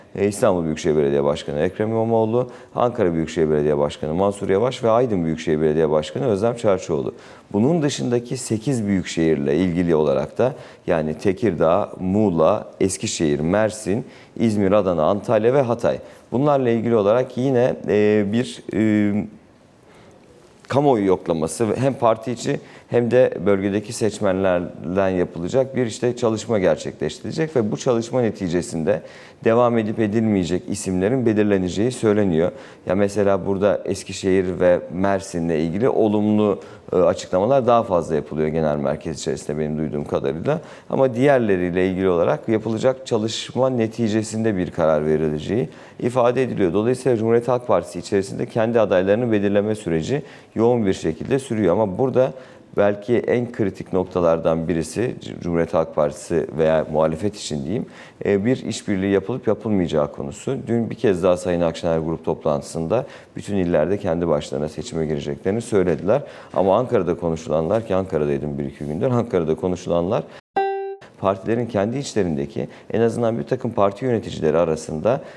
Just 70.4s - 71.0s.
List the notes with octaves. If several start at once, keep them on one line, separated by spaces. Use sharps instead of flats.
G4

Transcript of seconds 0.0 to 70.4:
E, İstanbul Büyükşehir Belediye Başkanı Ekrem İmamoğlu, Ankara Büyükşehir Belediye Başkanı Mansur Yavaş ve Aydın Büyükşehir Belediye Başkanı Özlem Çarşıoğlu. Bunun dışındaki 8 büyükşehirle ilgili olarak da yani Tekirdağ, Muğla, Eskişehir, Mersin, İzmir, Adana, Antalya ve Hatay. Bunlarla ilgili olarak yine bir kamuoyu yoklaması hem parti içi hem de bölgedeki seçmenlerden yapılacak bir işte çalışma gerçekleştirecek ve bu çalışma neticesinde devam edip edilmeyecek isimlerin belirleneceği söyleniyor. Ya mesela burada Eskişehir ve Mersin'le ilgili olumlu e, açıklamalar daha fazla yapılıyor genel merkez içerisinde benim duyduğum kadarıyla. Ama diğerleriyle ilgili olarak yapılacak çalışma neticesinde bir karar verileceği ifade ediliyor. Dolayısıyla Cumhuriyet Halk Partisi içerisinde kendi adaylarını belirleme süreci yoğun bir şekilde sürüyor. Ama burada belki en kritik noktalardan birisi Cumhuriyet Halk Partisi veya muhalefet için diyeyim e, bir işbirliği yapılıp yapılmayacağı konusu. Dün bir kez daha Sayın Akşener grup toplantısında bütün illerde kendi başlarına seçime gireceklerini söylediler. Ama Ankara'da konuşulanlar ki Ankara'daydım bir iki gündür Ankara'da konuşulanlar